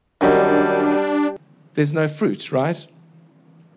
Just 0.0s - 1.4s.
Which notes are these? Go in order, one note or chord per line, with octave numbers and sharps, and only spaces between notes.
F#2 D#3 G3 D4